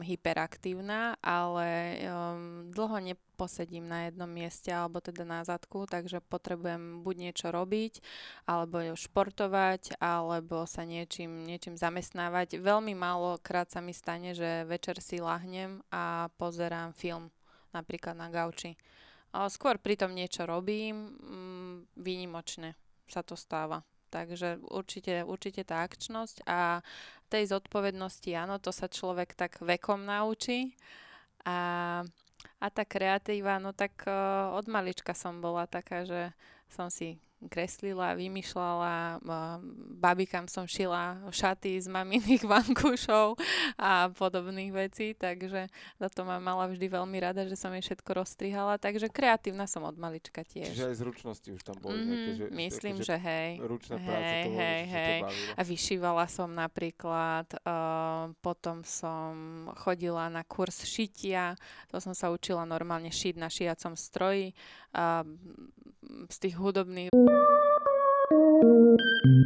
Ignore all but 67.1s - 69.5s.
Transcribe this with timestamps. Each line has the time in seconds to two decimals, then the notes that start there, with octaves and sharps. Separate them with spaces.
67.13 B3
67.27 D5
67.86 C#5
68.31 D#4
68.62 A#3
68.99 G6
69.24 C3